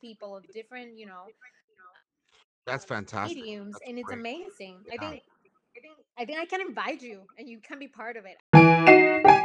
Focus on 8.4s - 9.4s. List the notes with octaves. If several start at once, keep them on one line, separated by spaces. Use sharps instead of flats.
E3 G#5 D7
D#4 F#4 C7 D#7 E7
G4 G5 G#5